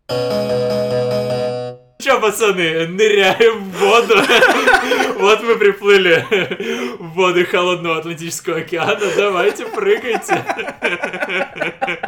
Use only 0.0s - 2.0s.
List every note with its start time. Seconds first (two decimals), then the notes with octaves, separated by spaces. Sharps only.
0.10 B2 C#4
0.31 G#3
0.50 B2
0.70 G#3
0.91 B2
1.11 G#3
1.30 B2